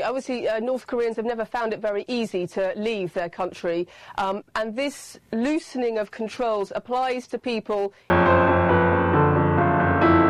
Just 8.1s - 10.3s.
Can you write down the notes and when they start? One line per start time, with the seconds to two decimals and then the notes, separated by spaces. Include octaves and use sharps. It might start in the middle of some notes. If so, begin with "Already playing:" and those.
Already playing: F#1 F2 C#5
8.25 F#1 C5
8.48 F2
8.69 F2 B4
8.91 F#1
9.13 D3
9.36 F2
9.57 F#1 F4
9.80 F#1
10.01 F2 E4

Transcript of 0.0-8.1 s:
Obviously, uh, North Koreans have never found it very easy to leave their country. Um, and this loosening of controls applies to people